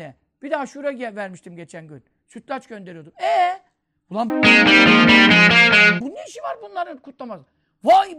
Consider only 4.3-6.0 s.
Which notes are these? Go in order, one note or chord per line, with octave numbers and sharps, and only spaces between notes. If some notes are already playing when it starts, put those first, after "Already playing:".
Already playing: C4 D#4
G#3 A#3
G3
A#3
F3 G#3
G3
F3 G#3
A#3
G#3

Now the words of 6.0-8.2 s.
bu ne işi var bunların kutlaması? Vay